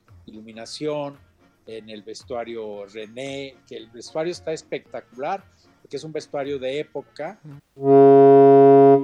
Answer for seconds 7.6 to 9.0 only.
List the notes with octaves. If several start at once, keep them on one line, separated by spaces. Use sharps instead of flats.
C#3